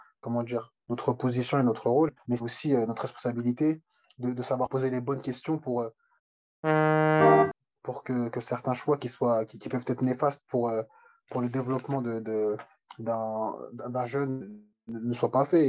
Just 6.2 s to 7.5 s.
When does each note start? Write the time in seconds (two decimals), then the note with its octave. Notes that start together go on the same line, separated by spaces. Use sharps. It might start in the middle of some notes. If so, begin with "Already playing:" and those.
6.64 D#3
7.20 G2 A#3 G4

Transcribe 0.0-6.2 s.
comment dire, notre position et notre rôle, mais aussi notre responsabilité de, savoir poser les bonnes questions pour